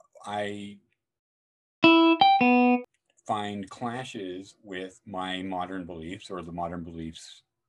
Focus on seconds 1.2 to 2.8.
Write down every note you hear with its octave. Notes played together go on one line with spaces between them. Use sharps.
E4
G5
B3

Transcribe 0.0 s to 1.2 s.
I